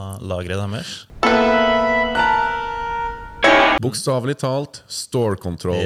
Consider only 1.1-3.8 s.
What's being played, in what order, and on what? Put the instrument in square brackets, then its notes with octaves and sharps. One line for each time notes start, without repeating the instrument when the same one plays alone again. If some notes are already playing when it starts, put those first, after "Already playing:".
[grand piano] A#3 B3 [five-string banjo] A4 B4 [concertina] E5 B5
[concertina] A#4 [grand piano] A5 A#5 F#6
[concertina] C#4 G4 [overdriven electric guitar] D#4 C#5 [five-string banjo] E4 [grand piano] G#6 A#6 C#7